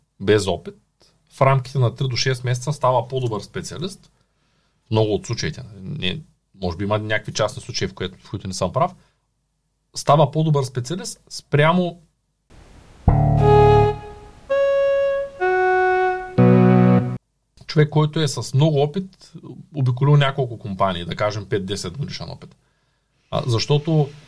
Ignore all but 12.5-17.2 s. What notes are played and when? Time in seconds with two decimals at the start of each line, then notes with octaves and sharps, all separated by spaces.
13.07 D1 D3
13.40 G#4
14.50 C#5
15.41 F#4
16.38 B2 F#3 B4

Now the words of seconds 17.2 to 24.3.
човек, който е с много опит, обиколил няколко компании, да кажем 5-10 годишен опит. А, защото